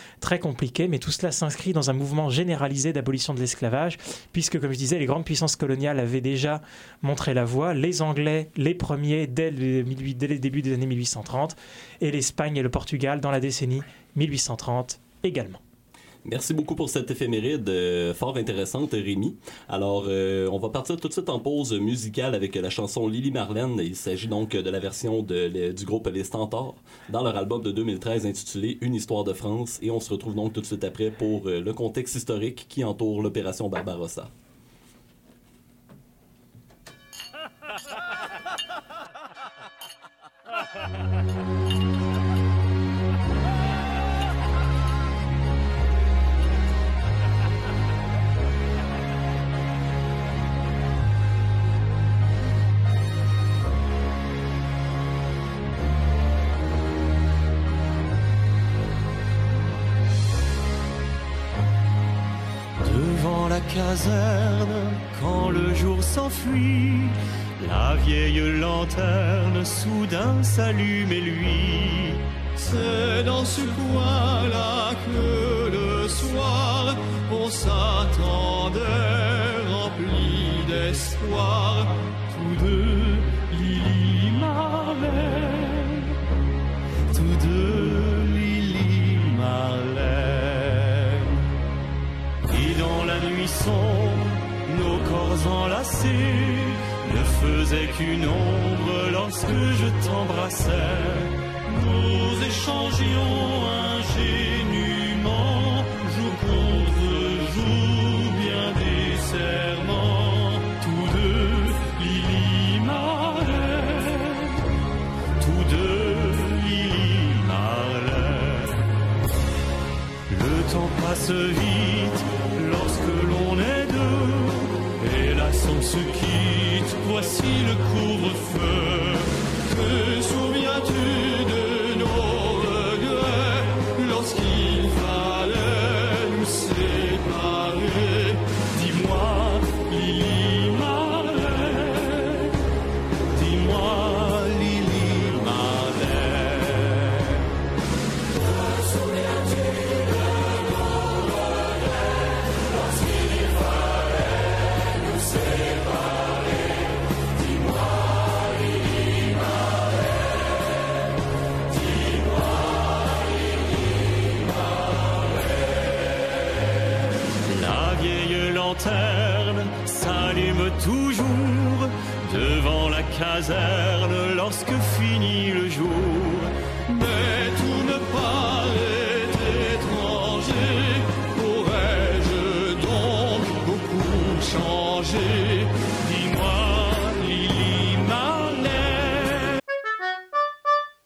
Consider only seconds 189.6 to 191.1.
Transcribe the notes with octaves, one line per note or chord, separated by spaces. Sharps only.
C#5
A4
F#4
D5
D5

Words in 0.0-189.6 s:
très compliqué, mais tout cela s'inscrit dans un mouvement généralisé d'abolition de l'esclavage, puisque, comme je disais, les grandes puissances coloniales avaient déjà montré la voie, les Anglais, les premiers, dès le, 18 dès le début des années 1830, et l'Espagne et le Portugal dans la décennie 1830 également. Merci beaucoup pour cette éphéméride euh, fort intéressante, Rémi. Alors, euh, on va partir tout de suite en pause musicale avec la chanson Lily Marlène. Il s'agit donc de la version de, du groupe Les Stentors dans leur album de 2013 intitulé Une histoire de France. Et on se retrouve donc tout de suite après pour euh, le contexte historique qui entoure l'opération Barbarossa. soudain s'allume et lui. C'est dans ce coin-là que le soir, on s'attendait rempli d'espoir. Tous deux, Lily Marlène, tous deux, Lily Marlène. Et dans la nuit sombre, nos corps enlacés faisais qu'une ombre lorsque je t'embrassais. Nous échangions ingénument, jour contre jour, bien des serments. Tous deux, Lily Marley. Tous deux, Lily Marley. Le temps passe vite. Deux. Et là, on se quitte, voici le couvre-feu. Te souviens-tu